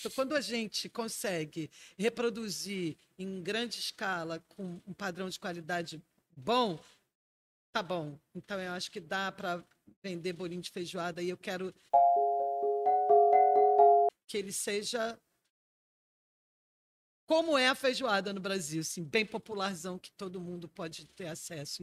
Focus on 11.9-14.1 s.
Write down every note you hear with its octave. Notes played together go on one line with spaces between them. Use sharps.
C#5 F5 G#5
G#4
C#5
G#4
D5 F#5
G#4 F5
D5 F#5
G#4 F#5
G#4 F5 G#5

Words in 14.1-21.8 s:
que ele seja como é a feijoada no Brasil, assim, bem popularzão, que todo mundo pode ter acesso.